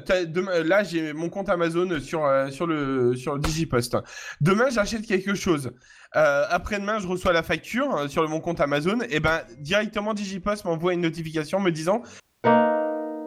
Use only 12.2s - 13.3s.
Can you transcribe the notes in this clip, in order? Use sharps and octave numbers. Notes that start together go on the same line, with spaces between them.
A#3 D#4 B4 F#5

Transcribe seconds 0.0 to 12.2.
demain- là, j'ai mon compte Amazon sur euh, sur le sur le Digipost. Demain, j'achète quelque chose. Euh, Après-demain, je reçois la facture euh, sur mon compte Amazon. Et ben, directement Digipost m'envoie une notification me disant